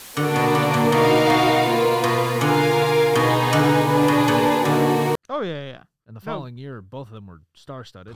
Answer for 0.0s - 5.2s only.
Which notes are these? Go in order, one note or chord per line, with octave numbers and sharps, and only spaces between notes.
D3 A#3 D4 F#4 D5
B2
D3
A#2
B2 D#4 F#4 A#4 F5
B2
A#3 F4 B4
B2
D3 F4 A#4 F5 G#5
B2 B3 D#4 G#4
D3
D4 G#4 B4
B2
A#2
D3 A#3 D#4 F#4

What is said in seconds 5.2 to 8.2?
Oh yeah, yeah. And the No. following year, both of them were star-studded.